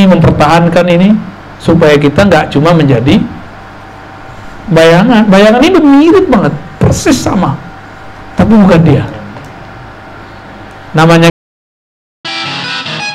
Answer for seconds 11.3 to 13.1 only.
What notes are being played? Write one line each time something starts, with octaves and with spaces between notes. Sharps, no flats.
E4 G5
F2 C#3
C4 B4
A2 D#3
G#5